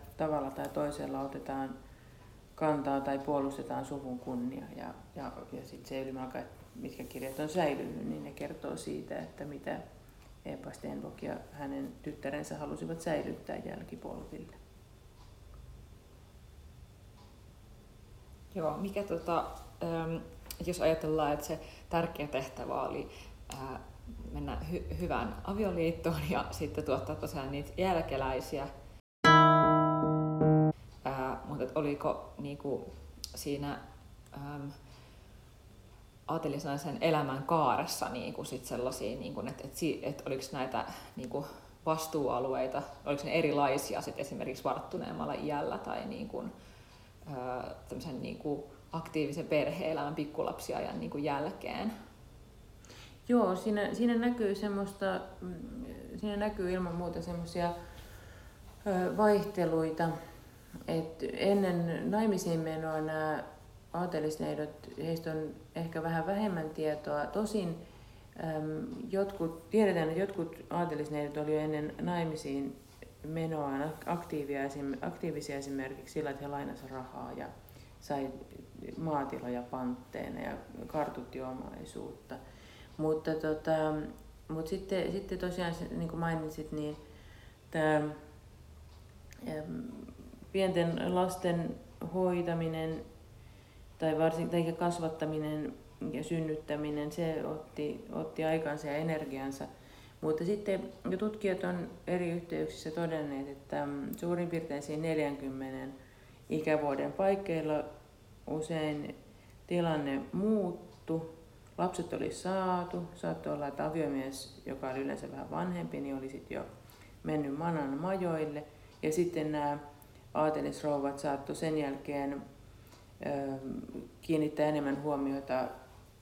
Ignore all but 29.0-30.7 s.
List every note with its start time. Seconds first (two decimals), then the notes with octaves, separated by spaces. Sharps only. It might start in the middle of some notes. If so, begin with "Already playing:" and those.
29.24 D#3 E4
29.63 D#3
30.03 D#3
30.41 D#3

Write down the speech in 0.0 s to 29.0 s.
tavalla tai toisella otetaan kantaa tai puolustetaan suvun kunnia. Ja, ja, ja sitten se ylimalka, mitkä kirjat on säilynyt, niin ne kertoo siitä, että mitä Epa Stenbock ja hänen tyttärensä halusivat säilyttää jälkipolville. Joo, mikä tota, ähm, jos ajatellaan, että se tärkeä tehtävä oli ää, mennä hy- hyvään avioliittoon ja sitten tuottaa tosiaan niitä jälkeläisiä,